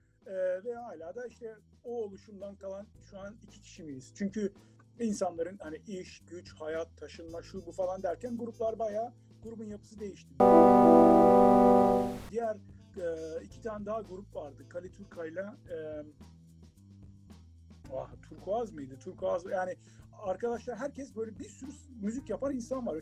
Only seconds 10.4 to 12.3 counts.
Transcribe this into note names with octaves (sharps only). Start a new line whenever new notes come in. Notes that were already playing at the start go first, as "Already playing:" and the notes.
Already playing: B2 G3 B3
E4
E4